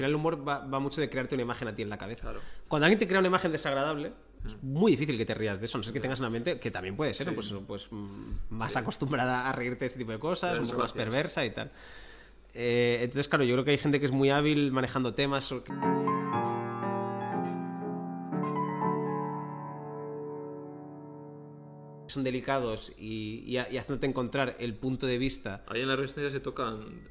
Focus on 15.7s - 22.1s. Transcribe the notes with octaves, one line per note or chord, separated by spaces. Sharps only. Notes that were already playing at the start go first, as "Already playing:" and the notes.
Already playing: C#3 F#3 A3 A#5
C#3 F#3 A3 A#5
C6
A#2 G3 G#5
A#2 G3
G#5
C3 F3 G#3 G5
C3 F3 G#3
D3 F#3 A3
C6
B5
A#5
D3 F#3 A3 A5
G#5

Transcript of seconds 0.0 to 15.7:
final el humor va, va mucho de crearte una imagen a ti en la cabeza. Claro. Cuando alguien te crea una imagen desagradable, es muy difícil que te rías de eso, no ser que tengas una mente que también puede ser, pues, pues mm, más acostumbrada a reírte de este tipo de cosas, un poco más perversa y tal. Eh, entonces, claro, yo creo que hay gente que es muy hábil manejando temas que